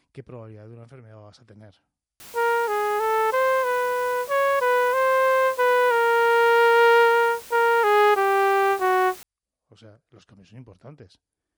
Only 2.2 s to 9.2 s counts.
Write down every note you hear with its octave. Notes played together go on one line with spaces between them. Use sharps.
A#4
G#4
A4
C5
B4
C#5
B4
C5
B4
A#4
A#4
G#4
G4
F#4